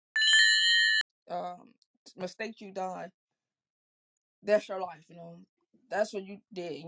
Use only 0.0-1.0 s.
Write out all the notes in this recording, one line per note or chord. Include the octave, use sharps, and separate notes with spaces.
A6
F#7
G7
A6
A#6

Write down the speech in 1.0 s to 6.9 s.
um mistake you done that's your life, you know. That's what you did in